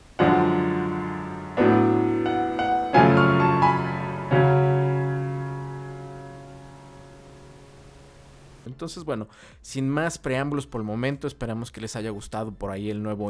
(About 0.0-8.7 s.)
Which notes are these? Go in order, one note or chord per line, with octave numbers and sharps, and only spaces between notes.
F#2 D3 F3 G#3 D4 F#5
A2 F#3 B3 D4
F#5
F#5
F#2 C#3 F3 A3 C#4 F5 G#5
C#6 F6
A5 C#6
G#5 B5
C#3 F#3 C#4